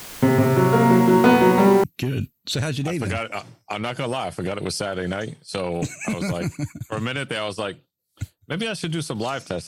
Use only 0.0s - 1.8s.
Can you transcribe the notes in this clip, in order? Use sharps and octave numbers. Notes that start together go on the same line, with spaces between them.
C3
C3
F#3
A#3
F#3
F#3
B3
F#3
G3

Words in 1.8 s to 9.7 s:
Good. So how's your day I forgot. I, I'm not gonna lie. I forgot it was Saturday night. So I was like, for a minute there, I was like, maybe I should do some live tests.